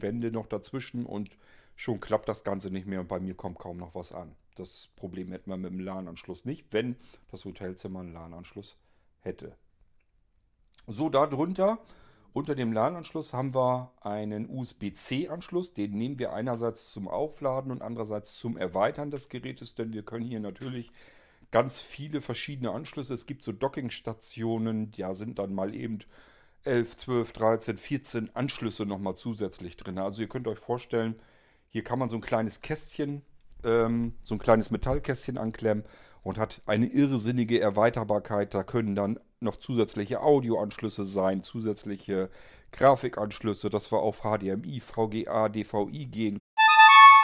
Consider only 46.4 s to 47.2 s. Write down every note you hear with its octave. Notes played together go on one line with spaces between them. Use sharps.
A5
D#6
A5
C#6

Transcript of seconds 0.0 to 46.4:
Wände noch dazwischen und schon klappt das Ganze nicht mehr und bei mir kommt kaum noch was an. Das Problem hätten wir mit dem LAN-Anschluss nicht, wenn das Hotelzimmer einen LAN-Anschluss hätte. So, darunter, unter dem LAN-Anschluss, haben wir einen USB-C-Anschluss. Den nehmen wir einerseits zum Aufladen und andererseits zum Erweitern des Gerätes, denn wir können hier natürlich ganz viele verschiedene Anschlüsse. Es gibt so Dockingstationen, da sind dann mal eben 11, 12, 13, 14 Anschlüsse nochmal zusätzlich drin. Also ihr könnt euch vorstellen, hier kann man so ein kleines Kästchen, ähm, so ein kleines Metallkästchen anklemmen und hat eine irrsinnige Erweiterbarkeit. Da können dann noch zusätzliche Audioanschlüsse sein, zusätzliche Grafikanschlüsse, dass wir auf HDMI, VGA, DVI gehen